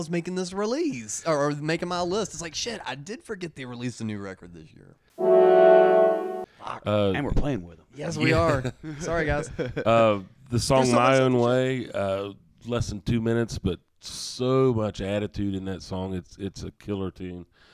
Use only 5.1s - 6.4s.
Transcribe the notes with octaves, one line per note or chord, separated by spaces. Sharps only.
F3 G3 A3 E4 F#4